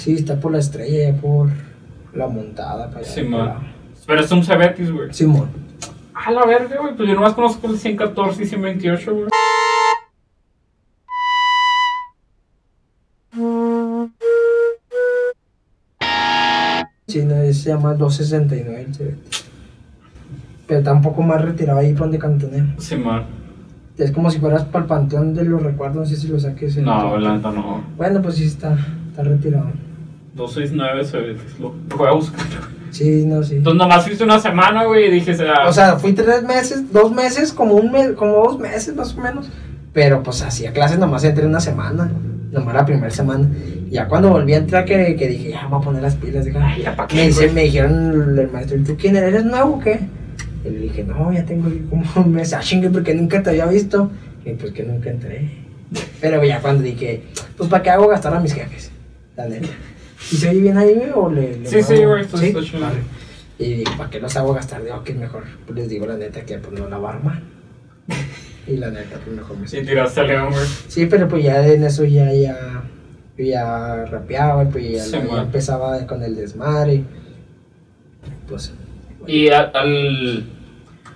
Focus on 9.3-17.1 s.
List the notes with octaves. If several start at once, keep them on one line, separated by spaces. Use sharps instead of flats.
A4 A#4 A5 A#5 C6
B5
A#3
A#4
B4
E2 A#4 G#5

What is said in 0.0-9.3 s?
Sí, está por la estrella, por la montada para allá. Man. la- Pero es un Cebetis, güey. Simón. A la verga, güey, pues yo nomás conozco el 114 y 128, güey.